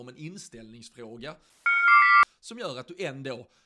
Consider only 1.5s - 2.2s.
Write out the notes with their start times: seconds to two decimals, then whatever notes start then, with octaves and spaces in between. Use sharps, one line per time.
1.66 F6 C#7
1.88 D6 C7
2.02 B6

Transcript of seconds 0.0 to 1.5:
om en inställningsfråga